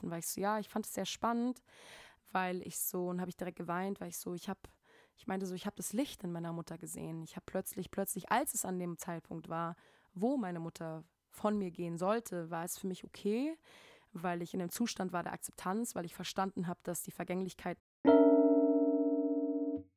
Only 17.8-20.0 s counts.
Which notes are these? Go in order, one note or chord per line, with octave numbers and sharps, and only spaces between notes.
C#4 D4 A#4 E5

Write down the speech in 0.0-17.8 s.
Und dann war ich so, ja, ich fand es sehr spannend, weil ich so, und habe ich direkt geweint, weil ich so, ich habe, ich meinte so, ich habe das Licht in meiner Mutter gesehen. Ich habe plötzlich, plötzlich, als es an dem Zeitpunkt war, wo meine Mutter von mir gehen sollte, war es für mich okay weil ich in einem Zustand war der Akzeptanz, weil ich verstanden habe, dass die Vergänglichkeit